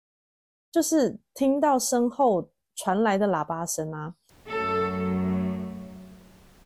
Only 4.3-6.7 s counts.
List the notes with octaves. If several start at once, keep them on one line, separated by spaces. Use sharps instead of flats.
F#2 F#3 A3 A4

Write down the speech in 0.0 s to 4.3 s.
就是听到身后传来的喇叭声啊。